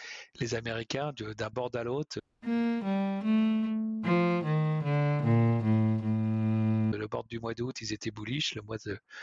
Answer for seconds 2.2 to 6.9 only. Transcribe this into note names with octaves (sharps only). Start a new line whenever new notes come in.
A#3
G3
A3
F3
D#3
D3
A#2
A2
A2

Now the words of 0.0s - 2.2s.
les Américains d'un bord à l'autre.